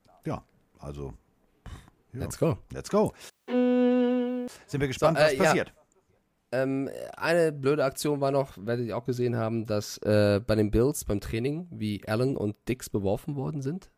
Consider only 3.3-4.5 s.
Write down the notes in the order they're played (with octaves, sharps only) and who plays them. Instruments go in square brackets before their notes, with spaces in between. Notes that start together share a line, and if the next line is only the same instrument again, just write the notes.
[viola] B3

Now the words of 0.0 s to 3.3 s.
Ja, also. Ja. Let's go. Let's go.